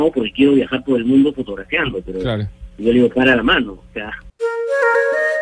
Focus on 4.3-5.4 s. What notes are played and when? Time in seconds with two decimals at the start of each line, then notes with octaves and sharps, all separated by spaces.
4.41 A#4
4.69 C#5
4.83 A#4
4.95 C#5
5.13 D#5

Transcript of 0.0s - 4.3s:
hago? Porque quiero viajar por el mundo fotografiando, pero Claro. yo le digo, para la mano, o sea,